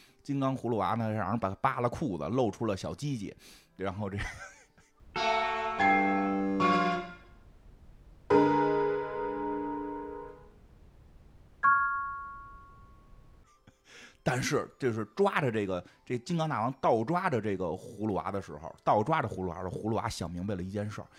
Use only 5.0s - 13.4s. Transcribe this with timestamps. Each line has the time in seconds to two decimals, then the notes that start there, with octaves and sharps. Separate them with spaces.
5.16 A3 A#3 F#4 A4
5.79 G2 G5 G#6 C7
6.60 F3 F4 C#6
8.30 D3 G#3 G#4 A#4 B4
11.63 C#6 F6 G#6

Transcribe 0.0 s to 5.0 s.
金刚葫芦娃呢，让人把他扒了裤子，露出了小鸡鸡，然后这。